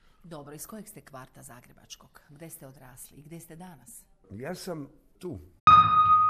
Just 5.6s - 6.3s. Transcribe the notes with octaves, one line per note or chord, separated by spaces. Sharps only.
D#6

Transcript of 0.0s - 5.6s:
Dobro, iz kojeg ste kvarta Zagrebačkog? Gdje ste odrasli i gdje ste danas? Ja sam tu,